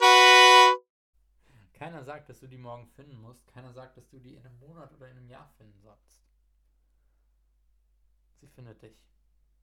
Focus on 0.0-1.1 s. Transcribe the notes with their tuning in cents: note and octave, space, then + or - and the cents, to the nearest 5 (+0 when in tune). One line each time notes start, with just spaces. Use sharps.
F#4 +0 B4 +0